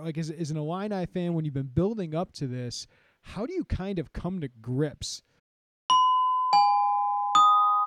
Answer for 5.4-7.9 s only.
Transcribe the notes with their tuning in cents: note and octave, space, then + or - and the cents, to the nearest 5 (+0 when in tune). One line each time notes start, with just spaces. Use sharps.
B5 +45
G#5 -25
D#6 +0